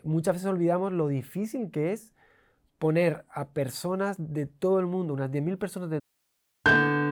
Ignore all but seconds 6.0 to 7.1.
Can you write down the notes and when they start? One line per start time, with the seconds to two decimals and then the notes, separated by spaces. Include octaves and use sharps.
6.66 D3 B3 G6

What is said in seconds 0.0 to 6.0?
muchas veces olvidamos lo difícil que es poner a personas de todo el mundo, unas 10.000 personas de